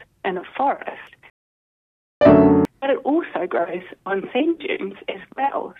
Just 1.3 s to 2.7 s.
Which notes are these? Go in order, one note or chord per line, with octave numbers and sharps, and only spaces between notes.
D5
F#2 D3 F#3 A3 E5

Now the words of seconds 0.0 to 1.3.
in a forest